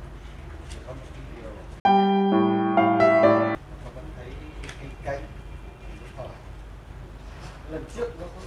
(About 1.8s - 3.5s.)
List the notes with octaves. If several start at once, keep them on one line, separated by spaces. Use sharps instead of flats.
G3 G5
A2
A2 F5
E5
A2 D5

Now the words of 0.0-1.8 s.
thì có một cái điều